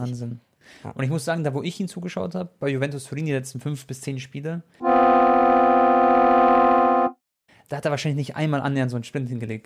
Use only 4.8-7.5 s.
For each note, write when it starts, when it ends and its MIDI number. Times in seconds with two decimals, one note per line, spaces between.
4.82 7.06 59
4.82 7.06 60
4.82 7.06 65